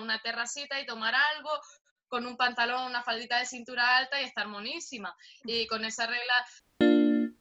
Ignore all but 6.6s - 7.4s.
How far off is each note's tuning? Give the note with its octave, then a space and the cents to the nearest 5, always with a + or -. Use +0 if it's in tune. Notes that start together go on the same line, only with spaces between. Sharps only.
A#3 +0 D4 +10 F4 +0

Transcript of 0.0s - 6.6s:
una terracita y tomar algo con un pantalón, una faldita de cintura alta y estar monísima. Y con esa regla